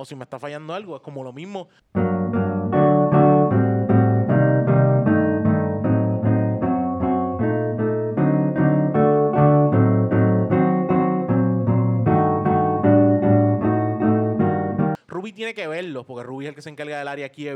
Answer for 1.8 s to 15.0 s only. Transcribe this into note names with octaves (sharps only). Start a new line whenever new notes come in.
G2 F#3 A#3
G2 F#3 A#3
D3 F#3 A3 D4 F#4
D3 F#3 A3 D4 F#4
A2 G3 C4 F#4
A2 G3 C4 F#4
C3 D#3 G3 A#3 D#4
C3 D#3 G3 A#3 D#4
G2 D#3 A3 D#4
G2 D#3 A3 D#4
A2 F#3 C4 D#4
A2 F#3 C4 D#4
F#2 F#3 C4 F#4
F#2 F#3 C4 F#4
A#2 A3 D#4
A#2 A3 D#4
D3 F#3 C4 D#4
D3 F#3 C4 D#4
D3 A3 D4 F#4
D3 A3 D4 F#4
A2 F#3 A3 C4 D#4
A2 F#3 A3 C4 D#4
D#3 F#3 C4 F#4
D#3 F#3 C4 F#4
A#2 F#3 C4
A#2 F#3 C4
G2 D#3 A3 D#4 F#4
G2 D#3 A3 D#4 F#4
A2 G3 D4 F#4
A2 G3 D4 F#4
A2 A3 D#4 F#4
A2 A3 D#4 F#4
G2 D#3 G3 A#3 F#4
D#3 G3 A#3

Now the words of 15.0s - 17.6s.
Ruby tiene que verlo, porque Ruby es el que se encarga del área aquí de